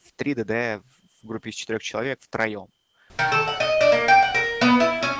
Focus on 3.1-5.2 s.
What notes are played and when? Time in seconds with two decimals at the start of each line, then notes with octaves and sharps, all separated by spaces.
3.19 D#3
3.32 A4
3.48 F#5
3.60 D#5
3.81 D4
3.92 A#3
4.08 G5
4.23 F#5
4.34 A#4
4.61 B3
4.80 E4
5.03 C#4